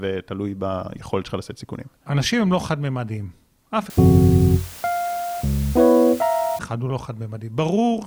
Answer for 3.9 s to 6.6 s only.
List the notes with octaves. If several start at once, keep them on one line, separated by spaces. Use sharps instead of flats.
G1 F2 C3 F#4
F5
C#2
B3 E4 B4 C#5
E5 F5 A#5